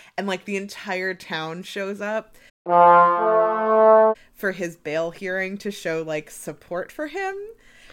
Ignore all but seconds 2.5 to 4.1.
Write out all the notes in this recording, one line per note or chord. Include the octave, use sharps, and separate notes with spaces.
F3
A3